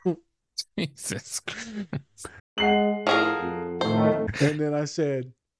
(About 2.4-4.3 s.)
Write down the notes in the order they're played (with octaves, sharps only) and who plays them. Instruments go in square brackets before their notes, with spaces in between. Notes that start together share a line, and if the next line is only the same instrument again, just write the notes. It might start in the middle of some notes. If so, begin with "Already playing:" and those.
[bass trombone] G#3 [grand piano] F#5 C7 F#7
[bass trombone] A2 [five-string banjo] F3 G#4 A#4
[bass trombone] F2
[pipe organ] A2 D#3 A3 [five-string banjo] C5